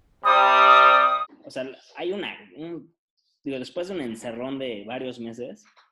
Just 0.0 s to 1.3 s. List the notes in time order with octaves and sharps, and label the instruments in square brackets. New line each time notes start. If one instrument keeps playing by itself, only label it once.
[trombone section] C3 G3 [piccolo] D#6